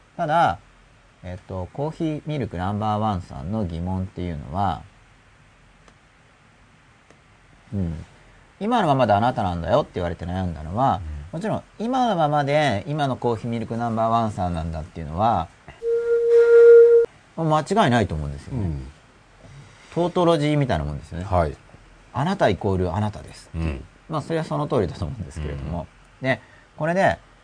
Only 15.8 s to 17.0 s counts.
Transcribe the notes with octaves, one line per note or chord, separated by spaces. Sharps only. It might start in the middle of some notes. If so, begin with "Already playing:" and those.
A#4
A#4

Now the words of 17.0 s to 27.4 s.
間違いないと思うんですよね。うんトートロジーみたいなもんですよね。はいあなたイコールあなたですう。うんまあ、それはその通りだと思うんですけれども。で、これで、